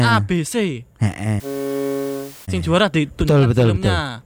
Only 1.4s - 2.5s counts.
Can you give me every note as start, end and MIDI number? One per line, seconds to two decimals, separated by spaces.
1.42 2.26 49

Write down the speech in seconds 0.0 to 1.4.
A B C. Heeh.